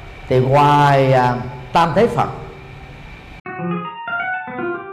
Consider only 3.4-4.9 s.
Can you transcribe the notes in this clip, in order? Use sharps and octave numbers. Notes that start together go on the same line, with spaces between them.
F#4
F3
G#4
A#5
F5
F#5
A5
B3
F4
G4